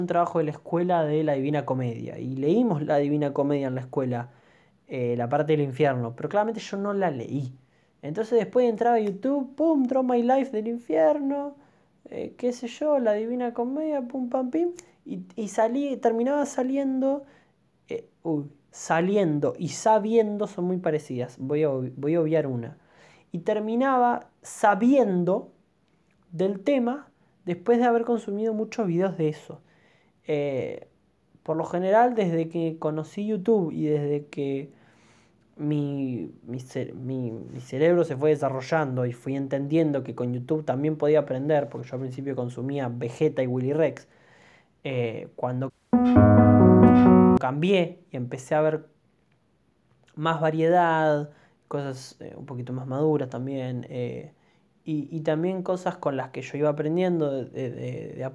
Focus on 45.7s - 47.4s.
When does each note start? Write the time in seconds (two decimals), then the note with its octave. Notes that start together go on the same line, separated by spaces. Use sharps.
45.93 B3
46.16 G#2
46.38 B3
46.60 F#3
46.83 B3
47.06 F#3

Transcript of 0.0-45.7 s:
un trabajo de la escuela de la Divina Comedia. Y leímos la Divina Comedia en la escuela, eh, la parte del infierno, pero claramente yo no la leí. Entonces después entraba YouTube, pum, Draw My Life del infierno, eh, qué sé yo, la Divina Comedia, pum, pam, pim. Y, salí, terminaba saliendo, eh, uy, saliendo y sabiendo son muy parecidas. Voy a, voy a obviar una. Y terminaba sabiendo del tema después de haber consumido muchos videos de eso. Eh, por lo general, desde que conocí YouTube y desde que mi, mi, cerebro se fue desarrollando y fui entendiendo que con YouTube también podía aprender, porque yo al principio consumía Vegeta y Willy Rex, eh, cuando